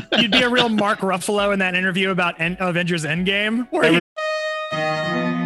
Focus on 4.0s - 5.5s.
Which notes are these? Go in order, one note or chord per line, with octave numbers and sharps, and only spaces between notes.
D#5
D#3 D#5
F3 B3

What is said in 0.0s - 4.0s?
you'd be a real Mark Ruffalo in that interview about en- Avengers Endgame, where he